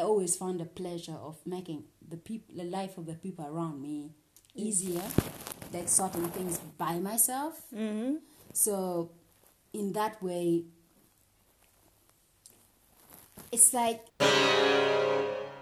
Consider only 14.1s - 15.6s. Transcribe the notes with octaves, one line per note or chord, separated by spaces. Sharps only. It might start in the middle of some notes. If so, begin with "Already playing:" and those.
G#2 C#3 G3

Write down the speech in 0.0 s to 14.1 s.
always found the pleasure of making the people, the life of the people around me easier, like sorting things by myself. mm-hmm. So, in that way, it's like